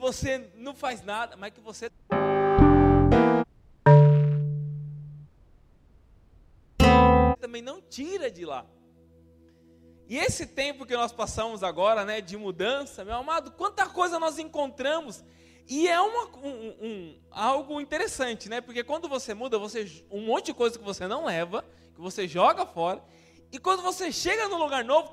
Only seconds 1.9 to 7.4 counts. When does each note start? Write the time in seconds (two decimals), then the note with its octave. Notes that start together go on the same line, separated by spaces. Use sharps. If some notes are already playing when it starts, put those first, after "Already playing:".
2.12 G#1 G4
2.58 F1 D4
3.12 E3 A#3 B3
3.86 D3 D5
6.80 D#2 A3 B3 C4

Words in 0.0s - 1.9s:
você não faz nada, mas que você